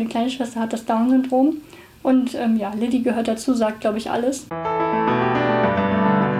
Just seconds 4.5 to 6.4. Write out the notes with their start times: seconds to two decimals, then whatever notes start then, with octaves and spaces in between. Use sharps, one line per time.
4.51 E3
4.65 A4
4.80 E4
4.93 A3
5.07 B2
5.22 G4
5.35 D4
5.49 A3
5.63 G2
5.77 G2
5.91 A3
6.05 D3
6.20 B2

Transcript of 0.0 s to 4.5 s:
Die kleine Schwester hat das Down-Syndrom. Und ähm, ja, Lilly gehört dazu, sagt, glaube ich, alles.